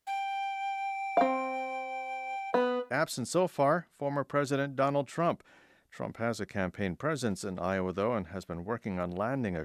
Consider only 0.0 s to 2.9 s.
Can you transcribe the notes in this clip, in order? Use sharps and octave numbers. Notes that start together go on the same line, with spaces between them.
G5
C4 F5
B3 B4